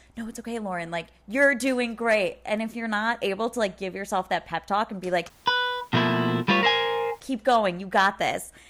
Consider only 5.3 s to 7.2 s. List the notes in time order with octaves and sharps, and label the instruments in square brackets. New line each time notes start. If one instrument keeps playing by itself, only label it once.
[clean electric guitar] B4
B2 F3 A3 A#3 E4
G3 A3 F4 B4 C#5
A#4 C5 E5 G#5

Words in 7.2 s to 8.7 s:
keep going, you got this,